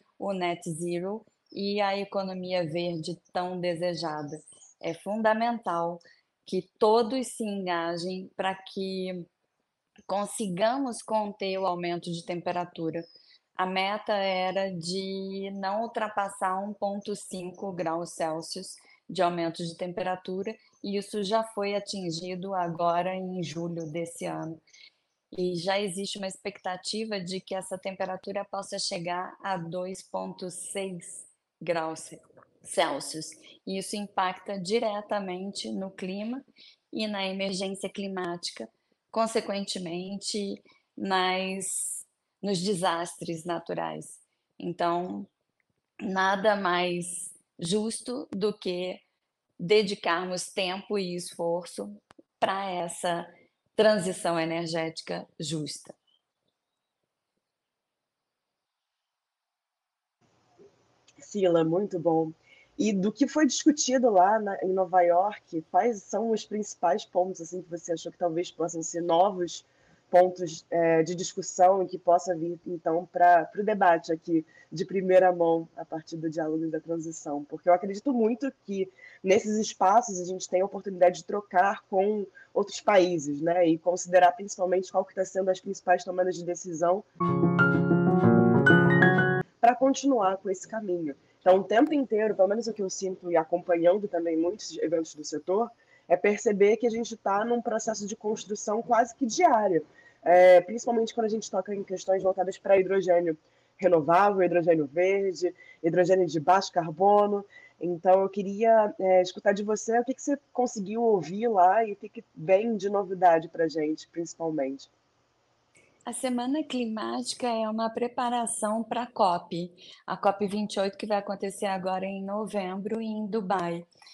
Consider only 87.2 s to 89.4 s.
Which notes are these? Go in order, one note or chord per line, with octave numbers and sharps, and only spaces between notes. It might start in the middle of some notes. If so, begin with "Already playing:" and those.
Already playing: F3 C#6
C#3
F3
C#3 F6
F3
F3
F#3
A#2
F#3
C#3
F#6
F3
C#3 A#6
F#3 G#6
F#3 F#6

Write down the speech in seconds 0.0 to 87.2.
o net zero e a economia verde tão desejada. É fundamental que todos se engajem para que consigamos conter o aumento de temperatura. A meta era de não ultrapassar 1,5 graus Celsius de aumento de temperatura, e isso já foi atingido agora em julho desse ano. E já existe uma expectativa de que essa temperatura possa chegar a 2,6 graus Celsius. E isso impacta diretamente no clima e na emergência climática, consequentemente, nas, nos desastres naturais. Então, nada mais justo do que dedicarmos tempo e esforço para essa transição energética justa. Sila, muito bom. E do que foi discutido lá na, em Nova York, quais são os principais pontos assim que você achou que talvez possam ser novos pontos é, de discussão e que possa vir, então, para o debate aqui de primeira mão a partir do diálogo da transição. Porque eu acredito muito que nesses espaços a gente tem a oportunidade de trocar com outros países, né? E considerar principalmente qual que está sendo as principais tomadas de decisão